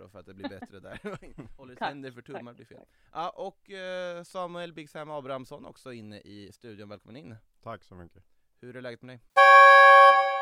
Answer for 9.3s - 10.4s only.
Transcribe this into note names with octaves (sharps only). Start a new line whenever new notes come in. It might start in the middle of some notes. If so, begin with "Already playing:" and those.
C#5 G5